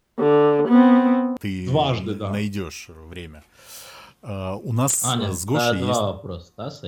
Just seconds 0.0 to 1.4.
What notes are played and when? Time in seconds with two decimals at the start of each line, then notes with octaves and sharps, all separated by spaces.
0.19 D3
0.68 B3 C4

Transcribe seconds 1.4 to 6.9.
ты Дважды, да. найдешь время. Uh, у нас а, нет, с Гошей да, есть... два вопроса, Стаса